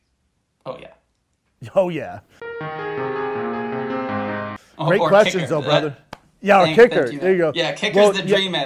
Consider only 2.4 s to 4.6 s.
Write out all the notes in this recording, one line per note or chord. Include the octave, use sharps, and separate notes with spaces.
A#4
D#3
G#4
C3
G#4
A#2
G#4
C3
C4
G#2
D#4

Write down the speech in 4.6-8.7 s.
Oh, Great questions, kicker. though, brother. That, yeah, or kicker. You, there you go. Yeah, kicker's well, the dream, yeah.